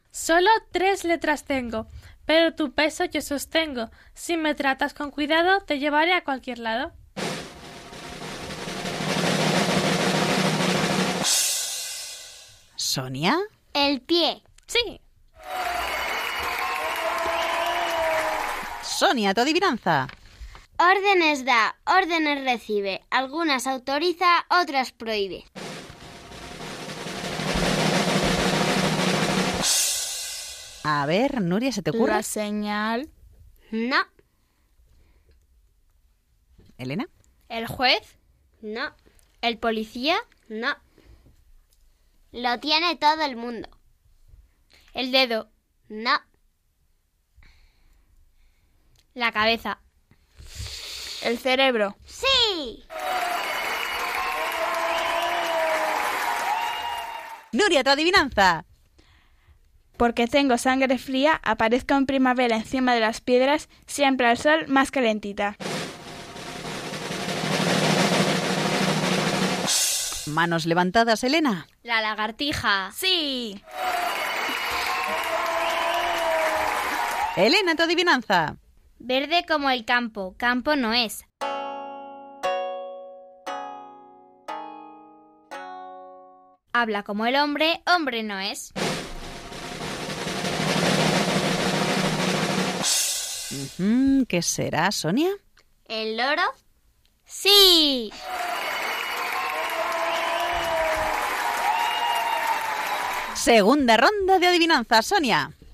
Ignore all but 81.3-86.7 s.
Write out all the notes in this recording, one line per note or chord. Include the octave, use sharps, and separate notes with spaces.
B2 A3 C#4
B3 F#4 C#5
B2 F#3 C#4 G#4
D#3 A3 D#4 G#4
F#3 C#4 F#4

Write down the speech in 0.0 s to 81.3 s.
Solo tres letras tengo, pero tu peso yo sostengo. Si me tratas con cuidado, te llevaré a cualquier lado. Sonia. El pie. Sí. Sonia, tu adivinanza. Órdenes da, órdenes recibe. Algunas autoriza, otras prohíbe. A ver, Nuria, ¿se te ocurre? La señal. No, Elena. ¿El juez? no, ¿El policía? no. Lo tiene todo el mundo. ¿El dedo? No, ¿La cabeza? El cerebro. sí. Nuria, tu adivinanza. Porque tengo sangre fría, aparezco en primavera encima de las piedras, siempre al sol más calentita. Manos levantadas, Elena. ¿La lagartija? Sí. Elena, tu adivinanza. Verde como el campo, campo no es.